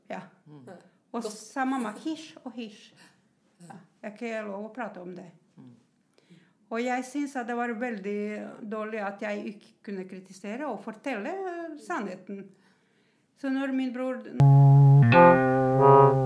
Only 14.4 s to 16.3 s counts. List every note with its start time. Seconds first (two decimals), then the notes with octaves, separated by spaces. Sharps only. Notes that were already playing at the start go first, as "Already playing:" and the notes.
Already playing: C#3
15.02 A#2
15.12 C3 F3
15.74 C#3